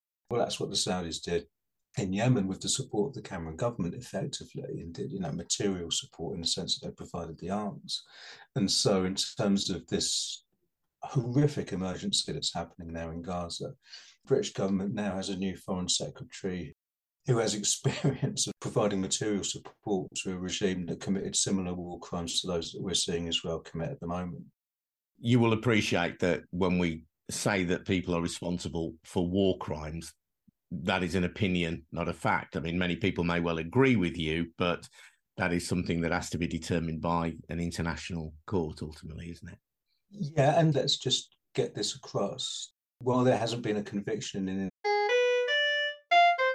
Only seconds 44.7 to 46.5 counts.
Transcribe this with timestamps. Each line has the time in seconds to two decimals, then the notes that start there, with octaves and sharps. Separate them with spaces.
44.84 G#4
45.09 B4
45.48 D5
46.11 F5
46.38 C5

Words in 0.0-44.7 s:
Well, that's what the Saudis did in Yemen with the support of the Cameron government effectively and did, you know, material support in the sense that they provided the arms. And so in terms of this horrific emergency that's happening now in Gaza, The British government now has a new foreign secretary who has experience of providing material support to a regime that committed similar war crimes to those that we're seeing Israel commit at the moment. You will appreciate that when we say that people are responsible for war crimes, that is an opinion, not a fact. I mean, many people may well agree with you, but that is something that has to be determined by an international court ultimately, isn't it? Yeah, and let's just get this across while there hasn't been a conviction in an